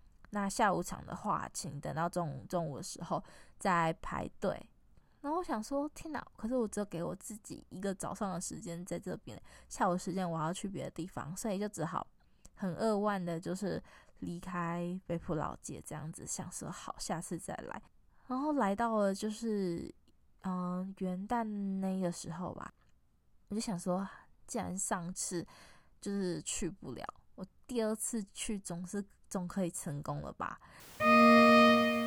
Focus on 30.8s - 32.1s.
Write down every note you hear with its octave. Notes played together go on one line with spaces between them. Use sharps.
A#3 D#5